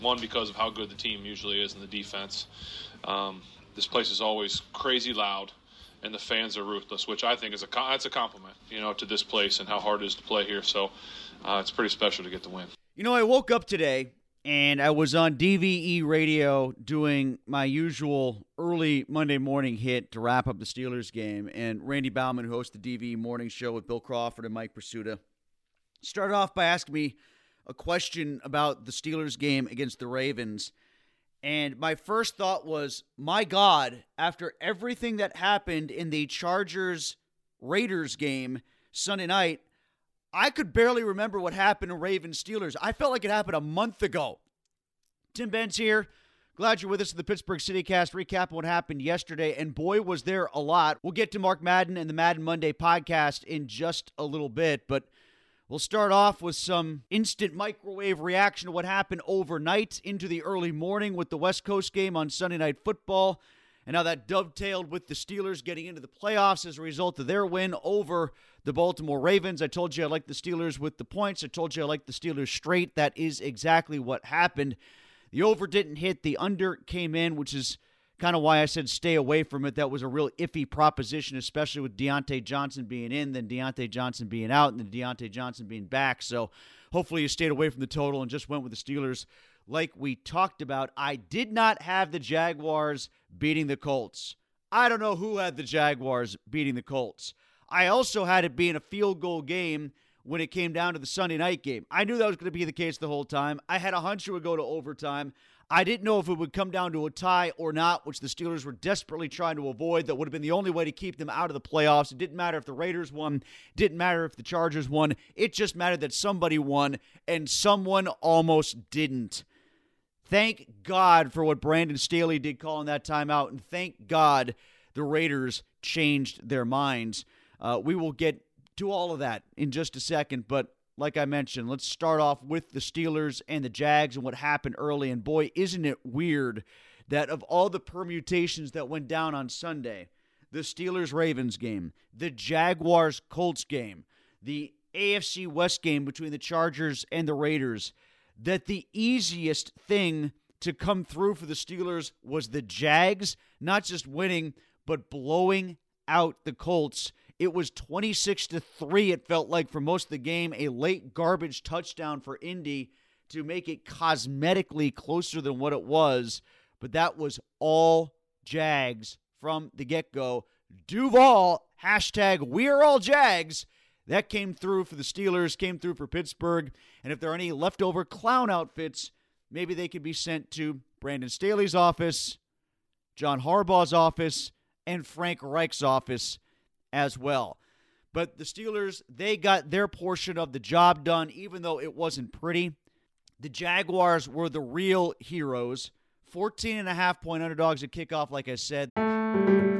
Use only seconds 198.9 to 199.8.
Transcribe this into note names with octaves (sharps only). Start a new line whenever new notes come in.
A3
G3
G3
G3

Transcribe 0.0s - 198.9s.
One, because of how good the team usually is in the defense. Um, this place is always crazy loud, and the fans are ruthless, which I think is a that's a compliment, you know, to this place and how hard it is to play here. So uh, it's pretty special to get the win. You know, I woke up today and I was on DVE radio doing my usual early Monday morning hit to wrap up the Steelers game. And Randy Bauman, who hosts the DVE morning show with Bill Crawford and Mike Prisuta, started off by asking me a question about the Steelers game against the Ravens. And my first thought was, my God, after everything that happened in the Chargers Raiders game Sunday night, I could barely remember what happened in Ravens Steelers. I felt like it happened a month ago. Tim Benz here. Glad you're with us in the Pittsburgh City Cast recap what happened yesterday. And boy, was there a lot. We'll get to Mark Madden and the Madden Monday podcast in just a little bit, but we'll start off with some instant microwave reaction to what happened overnight into the early morning with the West Coast game on Sunday Night Football and how that dovetailed with the Steelers getting into the playoffs as a result of their win over the Baltimore Ravens. I told you I like the Steelers with the points. I told you I like the Steelers straight. That is exactly what happened. The over didn't hit, the under came in, which is kind of why I said stay away from it. That was a real iffy proposition, especially with Diontae Johnson being in, then Diontae Johnson being out, and then Diontae Johnson being back. So hopefully you stayed away from the total and just went with the Steelers like we talked about. I did not have the Jaguars beating the Colts. I don't know who had the Jaguars beating the Colts. I also had it being a field goal game when it came down to the Sunday night game. I knew that was going to be the case the whole time. I had a hunch it would go to overtime. I didn't know if it would come down to a tie or not, which the Steelers were desperately trying to avoid. That would have been the only way to keep them out of the playoffs. It didn't matter if the Raiders won, didn't matter if the Chargers won. It just mattered that somebody won, and someone almost didn't. Thank God for what Brandon Staley did calling that timeout, and thank God the Raiders changed their minds. Uh, we will get to all of that in just a second, but like I mentioned, let's start off with the Steelers and the Jags and what happened early. And boy, isn't it weird that of all the permutations that went down on Sunday, the Steelers Ravens game, the Jaguars Colts game, the AFC West game between the Chargers and the Raiders, that the easiest thing to come through for the Steelers was the Jags, not just winning, but blowing out the Colts. It was 26 to 3 it felt like for most of the game, a late garbage touchdown for Indy to make it cosmetically closer than what it was, but that was all Jags from the get-go. Duval hashtag we're all Jags that came through for the Steelers, came through for Pittsburgh. And if there are any leftover clown outfits, maybe they could be sent to Brandon Staley's office, John Harbaugh's office, and Frank Reich's office as well. But the Steelers, they got their portion of the job done, even though it wasn't pretty. The Jaguars were the real heroes. 14 and a half point underdogs at kickoff, like I said.